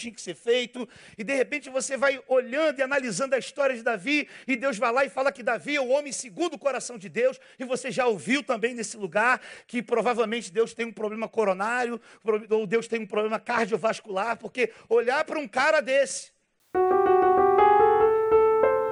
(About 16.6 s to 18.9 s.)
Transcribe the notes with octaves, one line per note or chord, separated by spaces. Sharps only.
F#4
G4
F#4
F#4
G4
G#4
A4
A4
A4
C5